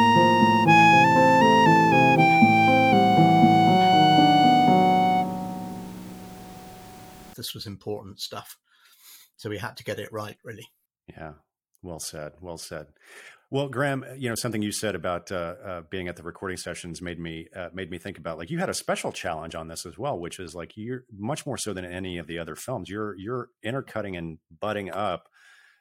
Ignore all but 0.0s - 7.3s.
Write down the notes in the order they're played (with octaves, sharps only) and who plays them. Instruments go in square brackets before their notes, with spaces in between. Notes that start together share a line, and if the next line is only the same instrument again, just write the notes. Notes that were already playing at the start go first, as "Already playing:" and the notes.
Already playing: [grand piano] A2 A#3 [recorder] A#5
[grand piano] F3
A2
[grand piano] E3 [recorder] G#5
[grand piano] C3
[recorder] A5
[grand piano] C4
[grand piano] A3 [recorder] A#5
[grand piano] E3 [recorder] A5
[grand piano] C3 [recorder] G#5
[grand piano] E3 [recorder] G5
[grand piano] A2
C4
[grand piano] G3 [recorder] F#5
[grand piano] E3
A2
F#3
D#3
D4
B3
F#3